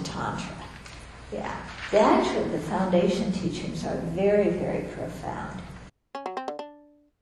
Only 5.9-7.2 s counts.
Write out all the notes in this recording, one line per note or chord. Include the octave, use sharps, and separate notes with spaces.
C#4
F#3
C4
D3
D4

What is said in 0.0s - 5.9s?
tantra. Yeah, actually the foundation teachings are very very profound,